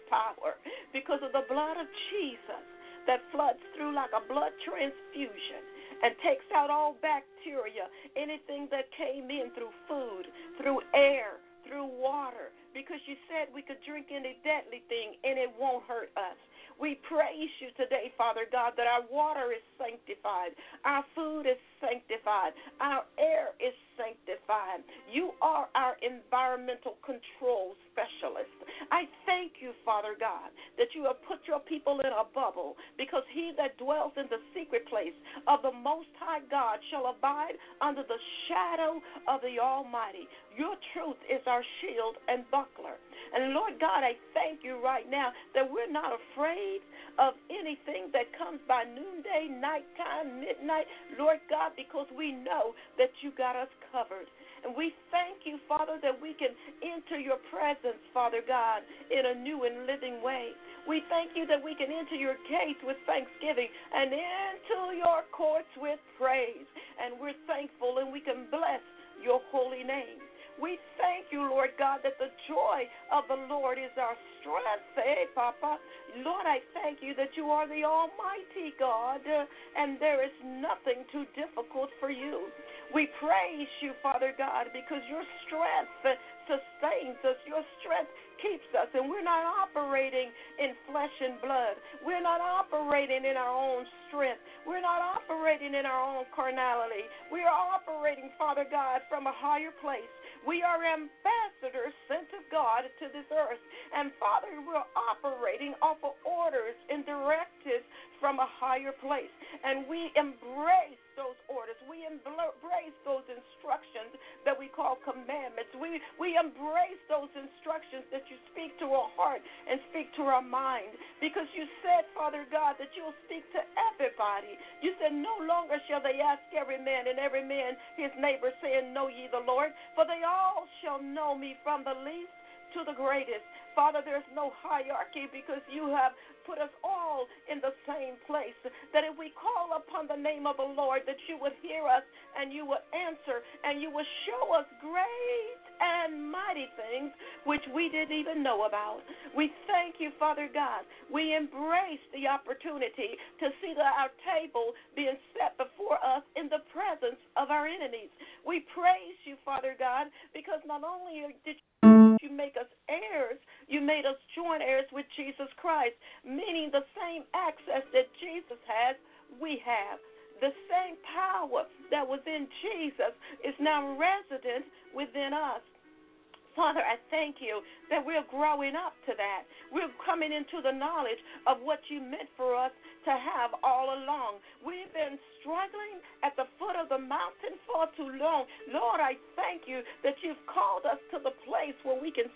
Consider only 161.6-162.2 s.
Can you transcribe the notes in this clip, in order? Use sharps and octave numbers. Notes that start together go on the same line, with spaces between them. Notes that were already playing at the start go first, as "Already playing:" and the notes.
A3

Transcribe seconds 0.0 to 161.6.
power because of the blood of Jesus that floods through like a blood transfusion and takes out all bacteria, anything that came in through food, through air, through water because you said we could drink any deadly thing and it won't hurt us. We praise you today, Father God, that our water is sanctified, our food is sanctified, our air is sanctified. You are our environmental control specialist. I thank you, Father God, that you have put your people in a bubble because he that dwells in the secret place of the Most High God shall abide under the shadow of the Almighty. Your truth is our shield and buckler. And Lord God, I thank you right now that we're not afraid of anything that comes by noonday, nighttime, midnight, Lord God, because we know that you got us covered. And we thank you, Father, that we can enter your presence, Father God, in a new and living way. We thank you that we can enter your gates with thanksgiving and into your courts with praise. And we're thankful and we can bless your holy name. We thank you, Lord God, that the joy of the Lord is our strength. Hey, Papa. Lord, I thank you that you are the Almighty God, uh, and there is nothing too difficult for you. We praise you, Father God, because your strength sustains us. Your strength keeps us, and we're not operating in flesh and blood. We're not operating in our own strength. We're not operating in our own carnality. We are operating, Father God, from a higher place. We are ambassadors sent of God to this earth. And Father, we're operating off of orders and directives from a higher place. And we embrace those orders. We embrace those instructions that we call commandments. We, we embrace those instructions that you speak to our heart and speak to our mind. Because you said, Father God, that you'll speak to everybody. You said, No longer shall they ask every man and every man his neighbor, saying, Know ye the Lord? For they all shall know me from the least to the greatest. Father, there's no hierarchy because you have put us all in the same place. That if we call upon the name of the Lord, that you would hear us and you would answer and you would show us great and mighty things which we didn't even know about. We thank you, Father God. We embrace the opportunity to see our table being set before us in the presence of our enemies. We praise you, Father God, because not only did